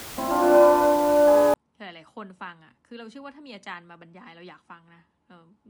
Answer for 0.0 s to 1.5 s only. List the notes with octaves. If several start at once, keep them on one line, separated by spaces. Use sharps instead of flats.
C4 E4
D4 F4
B4 D5
B4 D5
G#4 B4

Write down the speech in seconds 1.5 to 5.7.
หลายๆคนฟังอะ่ะ คือเราเชื่อว่าถ้ามีอาจารย์มาบรรยายเราอยากฟังนะออ